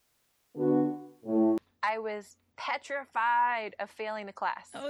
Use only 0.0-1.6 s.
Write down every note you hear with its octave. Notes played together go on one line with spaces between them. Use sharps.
D3 B3 D4 F#4
A2 A3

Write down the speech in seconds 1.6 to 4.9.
I was petrified of failing the class. Oh,